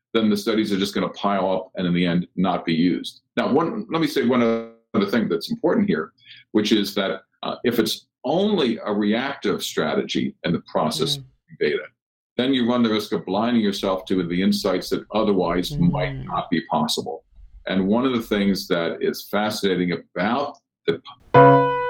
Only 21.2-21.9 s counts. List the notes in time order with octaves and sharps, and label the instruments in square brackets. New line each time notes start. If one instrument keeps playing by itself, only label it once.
[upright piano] C#3 B4